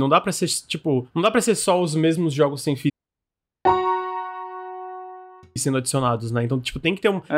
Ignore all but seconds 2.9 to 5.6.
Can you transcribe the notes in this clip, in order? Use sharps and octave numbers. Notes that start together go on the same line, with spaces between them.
F#4 A#5 C#6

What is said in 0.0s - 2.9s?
Não dá pra ser, tipo, não dá pra ser só os mesmos jogos sem fim